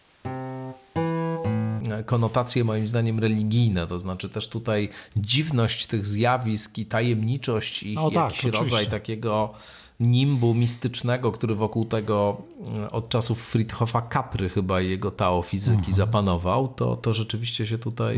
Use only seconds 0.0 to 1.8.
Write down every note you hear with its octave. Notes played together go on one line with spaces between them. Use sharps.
C3
E3
A2